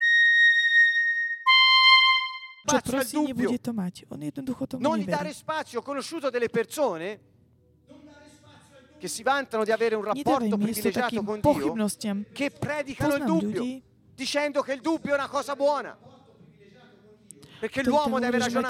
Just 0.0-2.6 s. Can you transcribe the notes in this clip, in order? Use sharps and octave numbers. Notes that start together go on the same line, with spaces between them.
A#6
C6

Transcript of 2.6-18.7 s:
čo prosí, nebude to mať. On jednoducho tomu Non gli dare neverí. spazio, ho conosciuto delle persone che si vantano di avere un rapporto privilegiato con Dio, che predicano il dubbio, ľudí, dicendo che il dubbio è una cosa buona. Perché ktorí l'uomo tam deve hovorí, že majú